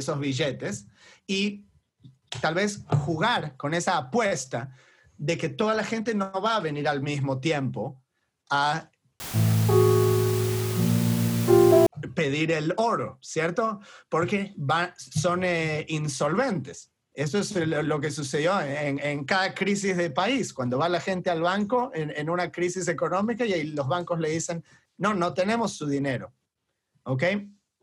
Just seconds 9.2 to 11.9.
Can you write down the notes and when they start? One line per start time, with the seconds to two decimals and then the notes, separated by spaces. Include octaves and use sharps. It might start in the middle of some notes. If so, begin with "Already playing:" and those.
9.33 A2 E3
9.69 F#4 G#4
10.76 A#2 F3
11.48 F4 G4
11.71 E4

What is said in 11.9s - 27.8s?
pedir el oro, ¿cierto? Porque son eh, insolventes. Eso es lo que sucedió en, cada crisis de país, cuando va la gente al banco en, una crisis económica y los bancos le dicen, no, no tenemos su dinero. ¿Ok?